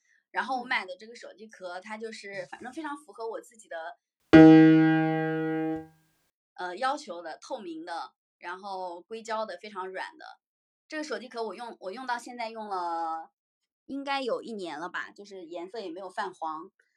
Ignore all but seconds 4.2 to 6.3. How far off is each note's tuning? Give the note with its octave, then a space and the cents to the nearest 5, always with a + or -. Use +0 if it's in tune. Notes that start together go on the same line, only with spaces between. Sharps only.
D#3 +35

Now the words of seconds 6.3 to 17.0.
呃要求的，透明的，然后硅胶的，非常软的。这个手机壳我用我用到现在用了应该有一年了吧，就是颜色也没有泛黄，